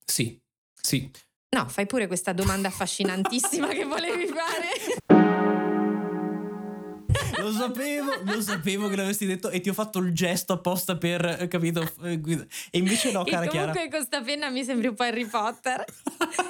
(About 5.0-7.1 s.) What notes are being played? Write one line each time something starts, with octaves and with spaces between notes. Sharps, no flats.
F3 F#3 G#3 D#4 F#4